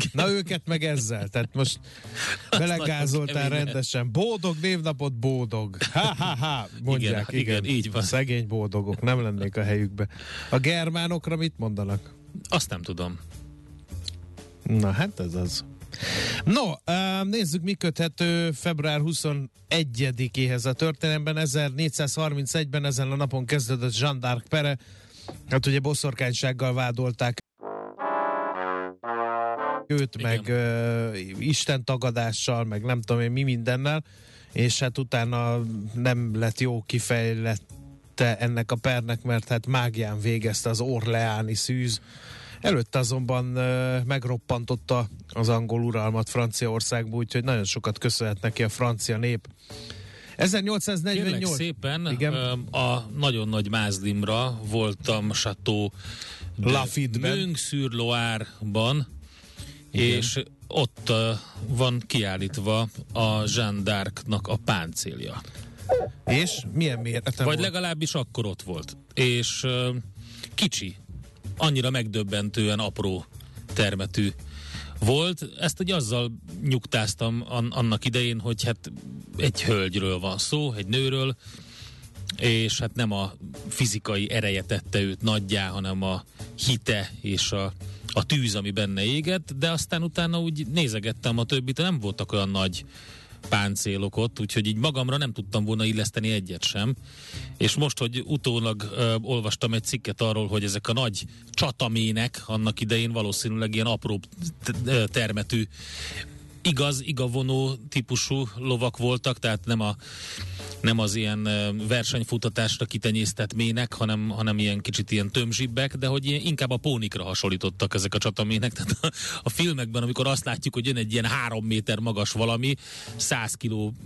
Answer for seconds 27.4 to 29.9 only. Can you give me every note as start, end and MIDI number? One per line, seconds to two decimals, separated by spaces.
27.61 27.86 32
27.99 28.49 53
27.99 28.49 55
27.99 28.49 56
27.99 28.49 61
27.99 28.49 62
27.99 28.49 64
28.53 28.86 42
29.04 29.53 46
29.56 29.77 45
29.56 29.77 50
29.56 29.77 60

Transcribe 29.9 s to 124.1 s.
őt, Igen. meg uh, Isten tagadással, meg nem tudom én mi mindennel, és hát utána nem lett jó kifejlette ennek a pernek, mert hát mágián végezte az orleáni szűz. Előtte azonban uh, megroppantotta az angol uralmat Franciaországba, úgyhogy nagyon sokat köszönhet neki a francia nép. Kérlek 1848. szépen, Igen. a nagyon nagy mázlimra voltam Chateau de Lafite-ben. Meung-sur-Loire-ban, és ott van kiállítva a Jeanne d'Arc-nak a páncélja. És milyen mérete Vagy volt? legalábbis akkor ott volt. És kicsi, annyira megdöbbentően apró termetű volt. Ezt ugye azzal nyugtáztam an- annak idején, hogy hát egy hölgyről van szó, egy nőről, és hát nem a fizikai ereje tette őt nagyjá, hanem a hite és a, a tűz, ami benne égett, de aztán utána úgy nézegettem a többit, nem voltak olyan nagy páncélok ott, úgyhogy így magamra nem tudtam volna illeszteni egyet sem. És most, hogy utólag ö, olvastam egy cikket arról, hogy ezek a nagy csatamének annak idején valószínűleg ilyen apró termetű igaz, igavonó típusú lovak voltak, tehát nem, a, nem az ilyen versenyfutatásra kitenyésztett mének, hanem, hanem ilyen kicsit ilyen tömzsibbek, de hogy ilyen, inkább a pónikra hasonlítottak ezek a csatamének. Tehát a, a filmekben, amikor azt látjuk, hogy jön egy ilyen három méter magas valami, 100 kiló